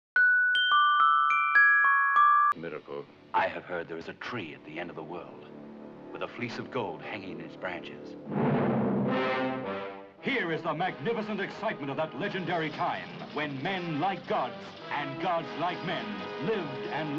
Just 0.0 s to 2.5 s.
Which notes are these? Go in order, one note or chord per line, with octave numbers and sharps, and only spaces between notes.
F#6
G7
D6
E6
D7
G#6
C#6
D6